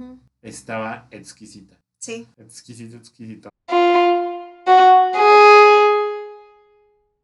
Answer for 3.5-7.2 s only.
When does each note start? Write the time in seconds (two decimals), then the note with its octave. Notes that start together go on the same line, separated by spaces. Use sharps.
3.70 F4
4.67 F#4
5.18 G#4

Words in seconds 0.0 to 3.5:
Estaba exquisita. Sí. Exquisita, exquisita.